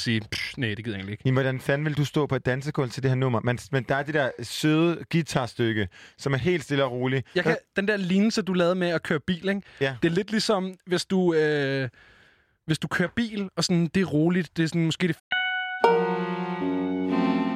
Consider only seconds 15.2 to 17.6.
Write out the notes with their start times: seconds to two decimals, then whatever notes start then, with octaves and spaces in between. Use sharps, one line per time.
15.32 F#5
15.84 F3 F#3 A#4
16.61 F#2
17.07 F3 A3 C4